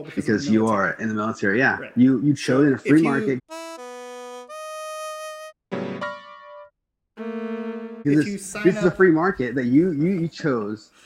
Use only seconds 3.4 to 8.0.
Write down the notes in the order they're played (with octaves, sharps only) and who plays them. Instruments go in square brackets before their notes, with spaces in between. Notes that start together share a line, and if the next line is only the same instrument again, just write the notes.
[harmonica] E4
B3
D#5
[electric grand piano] A2 C#3 F#3 G3 B3
D5 B5 C#6 F6 A#6
[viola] A3 A#3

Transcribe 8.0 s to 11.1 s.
because this, is a free market that you, you you chose